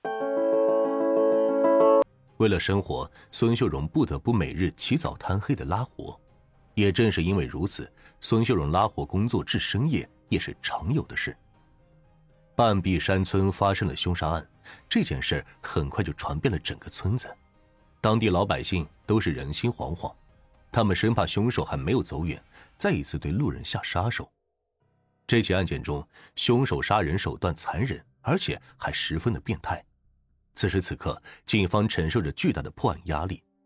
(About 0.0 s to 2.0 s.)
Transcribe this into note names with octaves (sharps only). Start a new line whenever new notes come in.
A3 G5
C#4
E4
A3
A3
C#4
E4
A3
A3
C#4
E4
A3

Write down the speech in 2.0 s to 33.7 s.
为了生活，孙秀荣不得不每日起早贪黑的拉活。也正是因为如此，孙秀荣拉活工作至深夜也是常有的事。半壁山村发生了凶杀案，这件事很快就传遍了整个村子，当地老百姓都是人心惶惶，他们生怕凶手还没有走远，再一次对路人下杀手。这起案件中，凶手杀人手段残忍，而且还十分的变态。此时此刻，警方承受着巨大的破案压力，